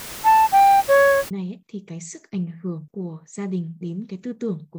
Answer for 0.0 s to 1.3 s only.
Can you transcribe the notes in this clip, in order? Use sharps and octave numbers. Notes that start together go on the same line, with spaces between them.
A5
G5
C#5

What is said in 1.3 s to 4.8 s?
này ấy, thì cái sức ảnh hưởng của gia đình đến cái tư tưởng của